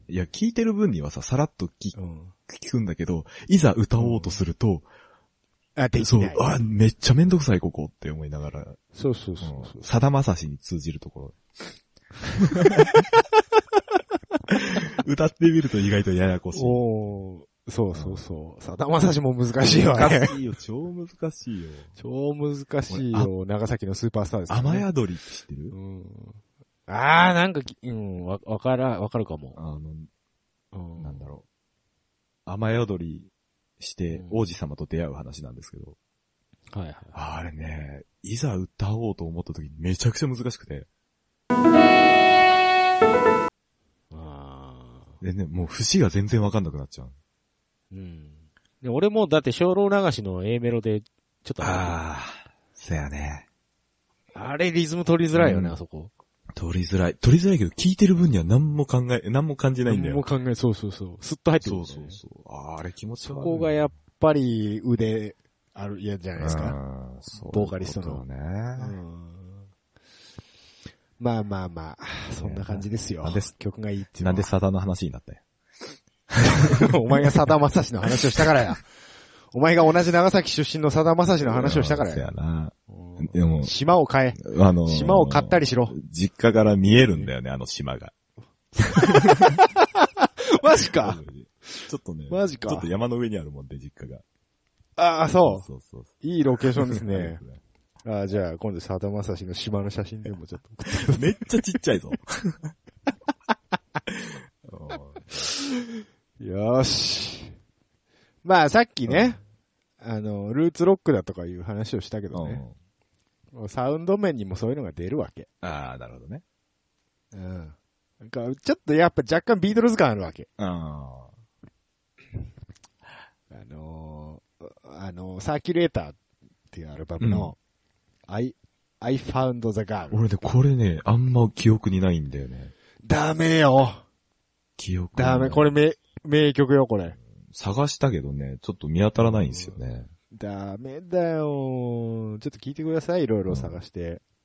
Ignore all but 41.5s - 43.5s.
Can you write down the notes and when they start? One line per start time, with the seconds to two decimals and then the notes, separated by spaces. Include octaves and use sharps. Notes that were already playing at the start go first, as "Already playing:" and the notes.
Already playing: B3
41.64 E4
41.74 D#4 F#4
43.02 A4
43.13 B4
43.26 A4